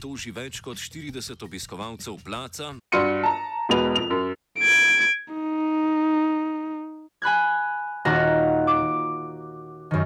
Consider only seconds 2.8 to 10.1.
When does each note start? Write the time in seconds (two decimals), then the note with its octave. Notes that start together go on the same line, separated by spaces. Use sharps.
2.92 G2 F#4 C6 C#7 D#7
3.23 A5 A#5
3.69 E1 B2 G#3 F#4 B4 F7
3.96 F2 F7
4.10 F#2
4.59 G#6 D7
5.34 D#4
7.22 G#5 B5 F#6 G#6
8.05 D#1 D#3 F#4 F5 F#5 A#5
8.67 D6
9.91 F#2 D#3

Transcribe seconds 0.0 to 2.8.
toži več kot 40 obiskovalcev placa